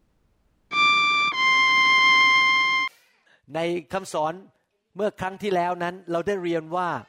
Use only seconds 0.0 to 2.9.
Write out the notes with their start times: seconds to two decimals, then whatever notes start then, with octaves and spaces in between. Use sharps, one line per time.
0.74 D6
1.36 C6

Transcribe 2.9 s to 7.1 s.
ในคำสอนเมื่อครั้งที่แล้วนั้น เราได้เรียนว่า